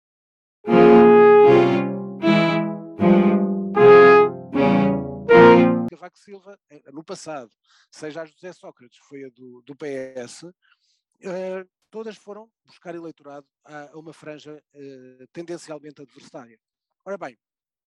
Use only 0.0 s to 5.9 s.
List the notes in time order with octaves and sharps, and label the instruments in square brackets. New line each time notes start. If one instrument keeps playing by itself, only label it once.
[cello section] C#3 F3 A#3 F4 [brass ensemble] G#4
[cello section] C3 G3 C#4 F4
E3 G#3 E4
G2 F3 G#3
[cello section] C3 F3 C4 F4 [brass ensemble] G#4
[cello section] E2 C#3 G3 C#4
[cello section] A#2 F3 C4 F4 [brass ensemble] A#4